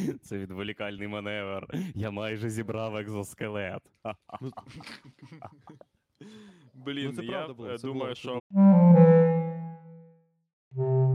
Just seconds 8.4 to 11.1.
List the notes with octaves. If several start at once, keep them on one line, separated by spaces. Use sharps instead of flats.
G3
F3
E3
C3